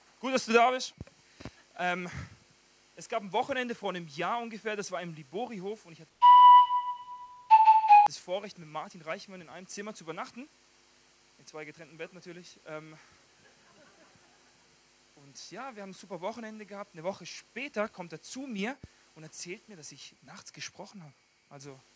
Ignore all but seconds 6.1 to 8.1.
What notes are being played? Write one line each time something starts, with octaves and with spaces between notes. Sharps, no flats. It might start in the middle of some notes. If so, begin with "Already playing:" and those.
B5
A5
A5
G#5